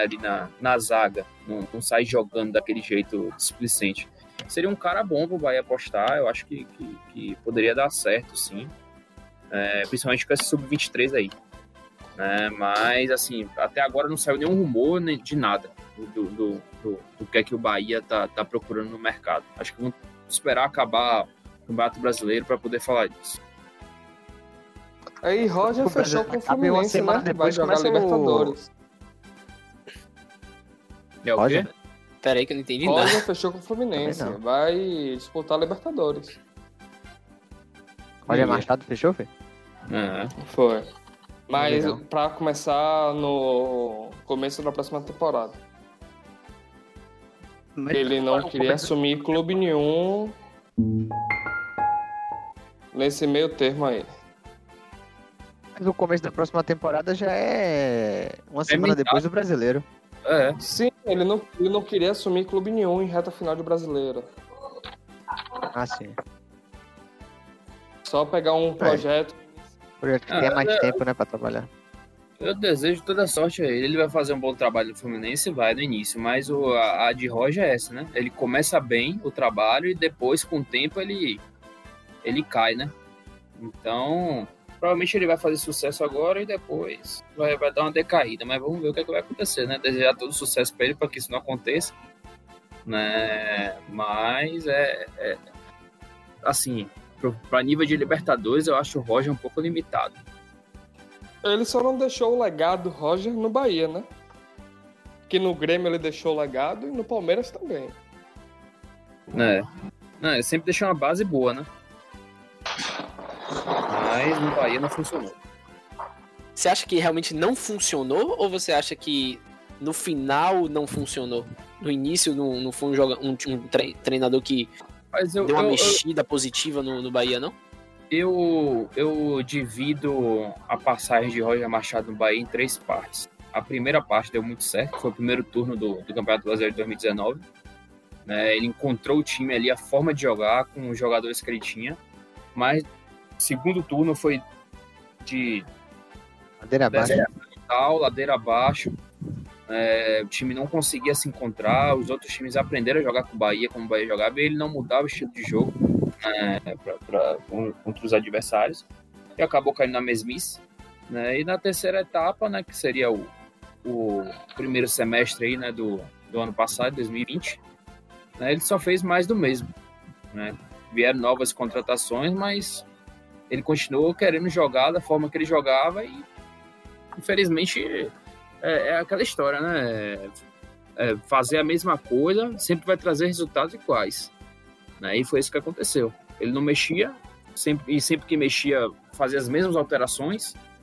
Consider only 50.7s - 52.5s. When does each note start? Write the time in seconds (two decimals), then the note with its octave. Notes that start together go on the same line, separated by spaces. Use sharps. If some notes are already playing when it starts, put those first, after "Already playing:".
50.78 A2
51.11 G#5
51.30 C7
51.46 F6
51.78 G#5
52.32 A5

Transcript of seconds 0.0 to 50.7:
Ali na, na zaga. Não, não sai jogando daquele jeito displicente. Seria um cara bom pro Bahia apostar. Eu acho que, que, que poderia dar certo, sim é, principalmente com esse sub-23 aí. É, mas, assim, até agora não saiu nenhum rumor de nada do, do, do, do que é que o Bahia tá, tá procurando no mercado. Acho que vamos esperar acabar o Campeonato Brasileiro para poder falar disso. Aí Roger o fechou com o Fluminense, né? Vai jogar Libertadores. É o Roger? quê? Peraí que eu não entendi Roger nada. fechou com o Fluminense. Vai disputar Libertadores. Roger Machado fechou, Fê? É. Foi. Mas Legal. pra começar no começo da próxima temporada. Mas ele não queria assumir clube nenhum